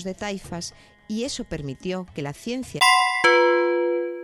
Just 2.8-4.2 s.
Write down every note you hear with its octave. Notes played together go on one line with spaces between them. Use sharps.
F#5 B5 C6 B6 C7
F4 B4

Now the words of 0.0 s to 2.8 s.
de taifas y eso permitió que la ciencia